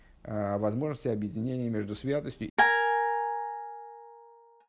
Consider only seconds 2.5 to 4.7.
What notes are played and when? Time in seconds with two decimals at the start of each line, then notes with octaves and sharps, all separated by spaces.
2.58 A#4 G#5